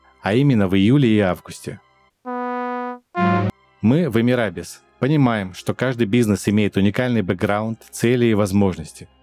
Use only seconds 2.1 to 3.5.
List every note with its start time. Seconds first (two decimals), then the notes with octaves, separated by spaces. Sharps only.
2.27 B3
3.16 G#2 F#3 F4